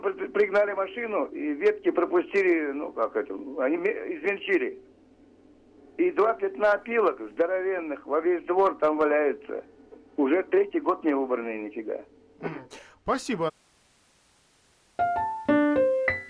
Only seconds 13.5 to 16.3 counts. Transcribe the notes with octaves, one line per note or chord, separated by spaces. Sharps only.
F5
A5
D4
C5
B6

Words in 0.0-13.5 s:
при- пригнали машину, и ветки пропустили, ну как это, они ме- измельчили. И два пятна опилок здоровенных во весь двор там валяются. Уже третий год не убранные нифига. Спасибо.